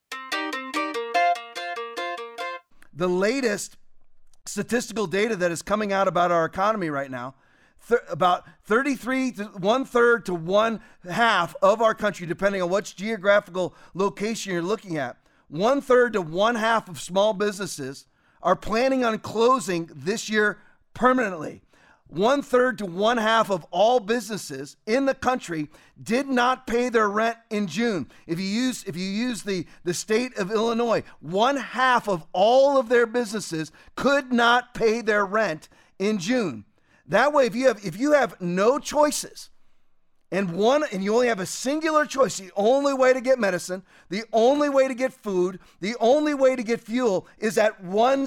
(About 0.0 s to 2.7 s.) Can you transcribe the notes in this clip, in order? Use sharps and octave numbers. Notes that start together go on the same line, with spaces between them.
C4
D#4 G4 D5
C4
D#4 G4 D5
A#3
F4 C5 F5
A#3
F4 C5 F5
A#3
F4 C5 F5
A#3
F4 C5 F5